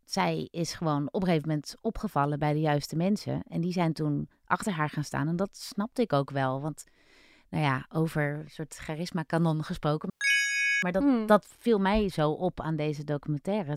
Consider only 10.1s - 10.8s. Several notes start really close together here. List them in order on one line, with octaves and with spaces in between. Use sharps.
G#6 C#7 D#7 F#7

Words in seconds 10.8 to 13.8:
Maar dat, Hmm. dat viel mij zo op aan deze documentaire.